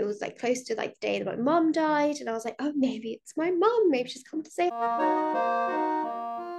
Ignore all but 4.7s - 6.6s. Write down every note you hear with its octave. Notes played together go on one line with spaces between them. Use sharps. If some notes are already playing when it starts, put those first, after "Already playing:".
Already playing: A#3
A#4
D#4 F#4 C#5
D#5
A#3 C5
D#4 F#4
A#3
F4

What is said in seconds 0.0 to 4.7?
was like close to like the day that my mum died, and I was like, "Oh, maybe it's my mum. Maybe she's come to say